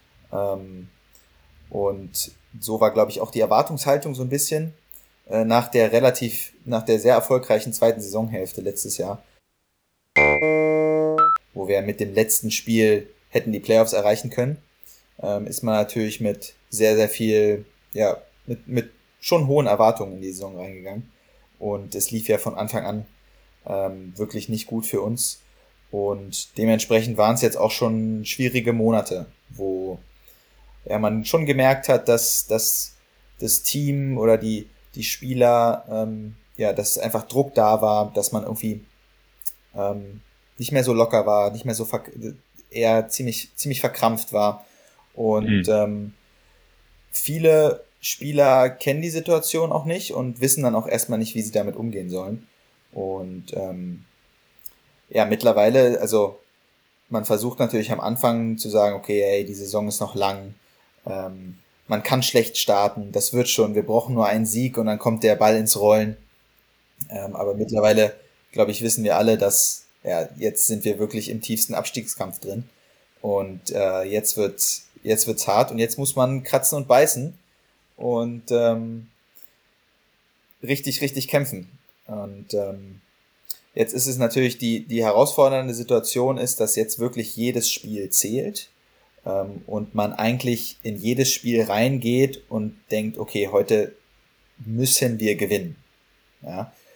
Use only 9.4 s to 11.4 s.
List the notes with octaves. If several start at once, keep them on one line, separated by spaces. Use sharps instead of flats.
D2 C7 D7
D#3
E6